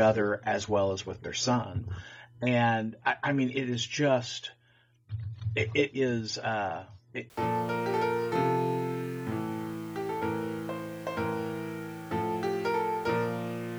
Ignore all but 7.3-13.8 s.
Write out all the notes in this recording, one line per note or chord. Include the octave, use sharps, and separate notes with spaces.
A#2 F3 A4
A#4
G4
A4
A#4
C3 F3 A4
A2 E3
G4
A4
A2 E3 A#4
C5
C5
A2 E3 A#4
A2 F3 A4
G4
A#4
A4
A#2 F3 A#4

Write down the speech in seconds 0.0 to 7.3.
other as well as with their son. And I, I mean, it is just it, it is uh it,